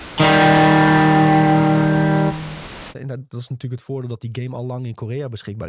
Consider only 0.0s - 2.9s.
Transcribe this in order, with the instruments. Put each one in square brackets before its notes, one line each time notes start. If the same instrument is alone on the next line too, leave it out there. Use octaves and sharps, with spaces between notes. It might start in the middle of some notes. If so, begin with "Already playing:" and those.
[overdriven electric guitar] D#3 G3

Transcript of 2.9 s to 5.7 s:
en dat, dat is natuurlijk het voordeel dat die game al lang in Korea beschikbaar